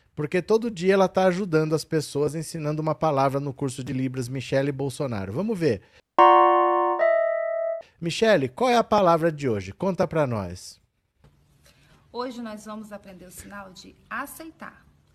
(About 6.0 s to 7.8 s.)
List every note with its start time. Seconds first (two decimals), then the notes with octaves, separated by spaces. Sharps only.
6.19 F4 D5 F#5 A#5 C6 C#6
6.99 D#5 E5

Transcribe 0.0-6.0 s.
porque todo dia ela está ajudando as pessoas, ensinando uma palavra no curso de Libras Michele Bolsonaro. Vamos ver.